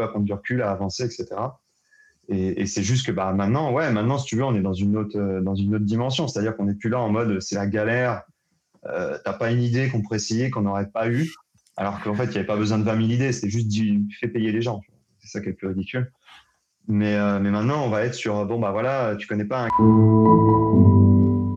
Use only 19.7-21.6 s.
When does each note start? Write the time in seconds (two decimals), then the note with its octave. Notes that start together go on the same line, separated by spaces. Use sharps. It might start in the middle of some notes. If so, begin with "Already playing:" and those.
Already playing: B5
19.79 A2 A3
20.25 A2 E3 A3 B5
20.49 B5
20.73 G2 G3 B3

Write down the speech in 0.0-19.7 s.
à prendre du recul, à avancer, etc. Et, c'est juste que bah, maintenant, ouais, maintenant, si tu veux, on est dans une autre, euh, dans une autre dimension. C'est-à-dire qu'on n'est plus là en mode c'est la galère, euh, t'as pas une idée qu'on pourrait essayer, qu'on n'aurait pas eu. Alors qu'en fait, il n'y avait pas besoin de 20 000 idées, c'est juste du fait payer les gens. C'est ça qui est le plus ridicule. Mais, euh, mais maintenant, on va être sur bon bah voilà, tu connais pas un